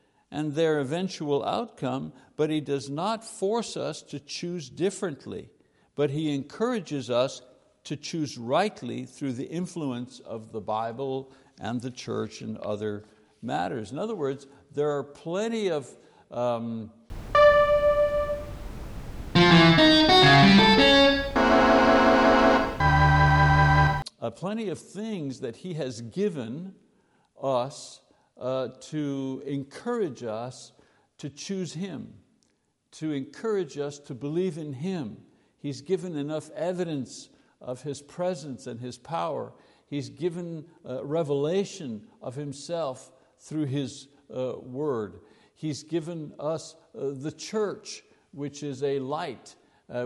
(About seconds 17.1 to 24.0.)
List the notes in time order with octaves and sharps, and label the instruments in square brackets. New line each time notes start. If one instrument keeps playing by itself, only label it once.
[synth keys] D5
[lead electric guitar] F3
E3
D#4
F#4
C#3
G3
A4
C#4
[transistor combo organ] A#3 C4 C#4 E4 G#4 F#5
D2 G5 B5